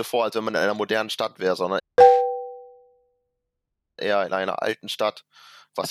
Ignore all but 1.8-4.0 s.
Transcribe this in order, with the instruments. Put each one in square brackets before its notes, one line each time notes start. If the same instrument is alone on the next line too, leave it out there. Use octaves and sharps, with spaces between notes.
[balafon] B4 G5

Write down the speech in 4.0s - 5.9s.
eher in einer alten Stadt, was